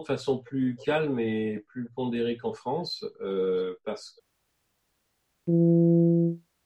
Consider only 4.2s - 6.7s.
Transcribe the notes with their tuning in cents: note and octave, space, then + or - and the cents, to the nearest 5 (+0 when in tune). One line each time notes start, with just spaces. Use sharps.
E3 +40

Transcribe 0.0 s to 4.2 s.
de façon plus calme et plus pondérée qu'en France, parce